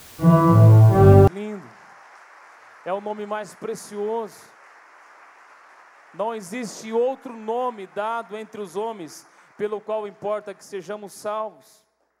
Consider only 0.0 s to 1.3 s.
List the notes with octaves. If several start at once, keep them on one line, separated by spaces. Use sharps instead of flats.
E3
A2
G1 G3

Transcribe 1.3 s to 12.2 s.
lindo, é o nome mais precioso. Não existe outro nome dado entre os homens pelo qual importa que sejamos salvos.